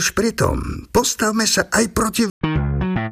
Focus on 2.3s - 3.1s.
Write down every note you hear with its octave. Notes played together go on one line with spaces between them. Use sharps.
D#3
C#2
F#3
A2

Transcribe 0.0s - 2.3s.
už pri tom, postavme sa aj proti